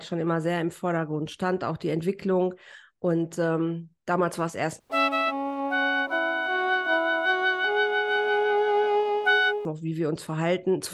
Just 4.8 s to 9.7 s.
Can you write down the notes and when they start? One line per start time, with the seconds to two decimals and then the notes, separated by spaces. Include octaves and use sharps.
4.91 C#4 E5
5.11 E5
5.31 C#4
5.70 F#5
6.10 E4 F#5
6.49 F#4
6.89 E4
7.28 F#4
7.67 G#4
9.25 F#5